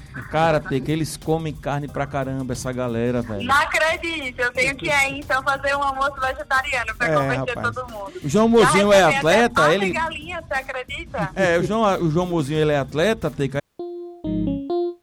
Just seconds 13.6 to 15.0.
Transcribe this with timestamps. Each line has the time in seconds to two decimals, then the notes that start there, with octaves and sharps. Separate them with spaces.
13.79 F4
14.24 G#1 G#2 F3 G#3 D#4
14.47 C#4
14.70 F4